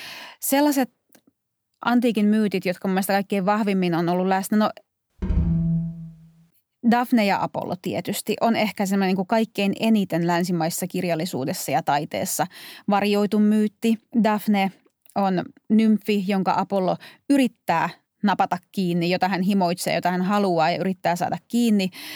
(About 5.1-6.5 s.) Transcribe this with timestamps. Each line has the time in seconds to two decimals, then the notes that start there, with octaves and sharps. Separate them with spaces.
5.22 E3
5.30 D#3
5.37 E3